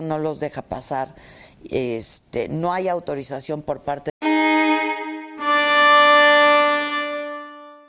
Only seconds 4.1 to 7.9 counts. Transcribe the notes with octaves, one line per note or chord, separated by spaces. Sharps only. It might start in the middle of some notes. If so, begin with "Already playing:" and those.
D#4 G#4
D4 D5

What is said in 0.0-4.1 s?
no los deja pasar este, no hay autorización por parte